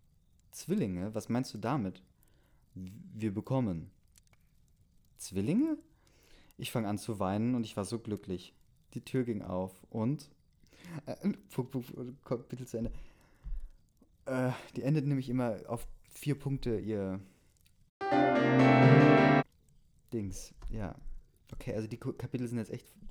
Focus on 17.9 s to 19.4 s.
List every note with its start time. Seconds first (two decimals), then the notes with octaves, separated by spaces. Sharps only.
18.01 G4
18.11 C3 D4 F4
18.35 A#3 D4
18.59 A3 C4
18.82 D3 G3 A#3
19.00 A3 C4
19.17 G3 A#3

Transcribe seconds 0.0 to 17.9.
Zwillinge? Was meinst du damit? Wir bekommen. Zwillinge? Ich fange an zu weinen und ich war so glücklich. Die Tür ging auf und. Punkt, Punkt, bitte zu Ende. Äh, die endet nämlich immer auf vier Punkte, ihr